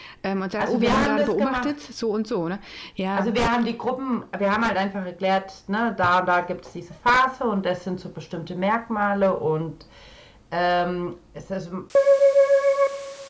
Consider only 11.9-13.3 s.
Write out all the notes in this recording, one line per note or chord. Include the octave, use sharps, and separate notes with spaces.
C#5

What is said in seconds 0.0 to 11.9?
ähm, und sagt, also oh, wir, wir haben gerade beobachtet, gemacht. so und so. Ne? Ja. Also wir haben die Gruppen, wir haben halt einfach erklärt, ne, da, da gibt es diese Phase und das sind so bestimmte Merkmale Merkmale und ähm, es ist,